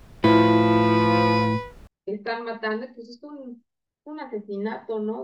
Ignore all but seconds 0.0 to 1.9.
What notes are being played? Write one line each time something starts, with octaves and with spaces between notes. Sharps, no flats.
A2 F3 E4 B4